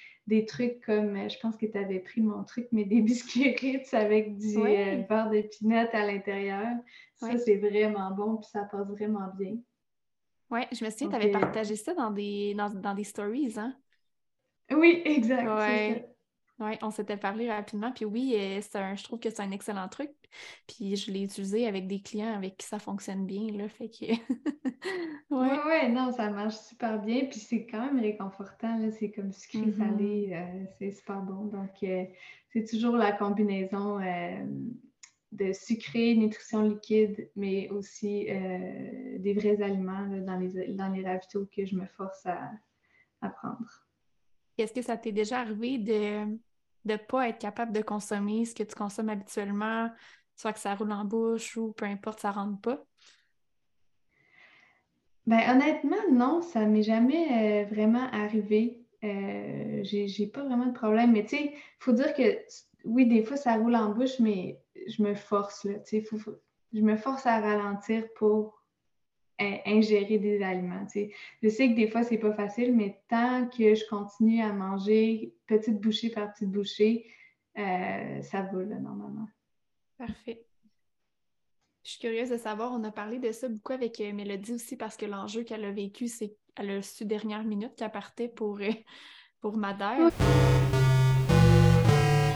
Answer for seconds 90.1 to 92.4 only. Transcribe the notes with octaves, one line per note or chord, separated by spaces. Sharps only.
B1 G2 C3
C3
C#2 A#2 E3
A2 D3